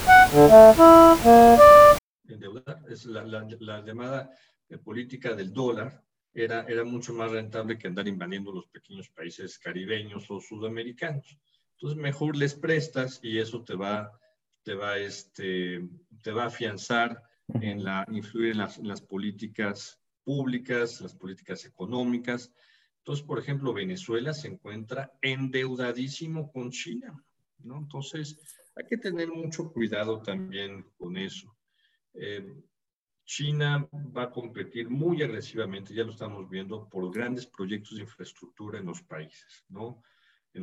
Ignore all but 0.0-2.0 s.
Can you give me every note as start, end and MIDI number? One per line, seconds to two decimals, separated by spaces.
0.08 0.22 78
0.31 0.46 50
0.49 0.70 57
0.78 1.12 64
1.24 1.54 58
1.58 1.91 74